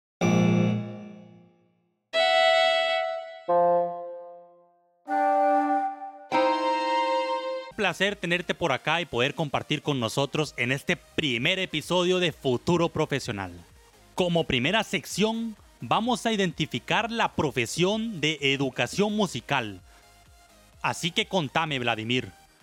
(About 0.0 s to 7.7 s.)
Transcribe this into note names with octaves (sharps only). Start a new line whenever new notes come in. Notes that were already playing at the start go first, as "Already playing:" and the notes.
A#1 G#2 F3 D6
E5 F#5
F3
D4 G5
D#4 E4 C5 G5 A#5